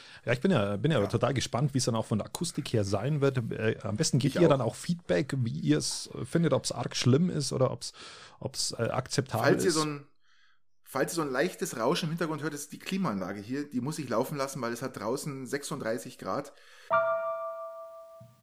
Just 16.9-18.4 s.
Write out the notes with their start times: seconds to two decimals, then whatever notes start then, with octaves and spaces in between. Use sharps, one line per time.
16.91 E5 A#5 D6 F6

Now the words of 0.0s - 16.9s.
Ja, ich bin ja, bin ja, total gespannt, wie es dann auch von der Akustik her sein wird. Äh, am besten gebt Ich ihr auch. dann auch Feedback, wie ihr es findet, ob es arg schlimm ist oder ob es äh, akzeptabel Falls ihr ist. so ein Falls ihr so ein leichtes Rauschen im Hintergrund hört, ist die Klimaanlage hier. Die muss ich laufen lassen, weil es hat draußen 36 Grad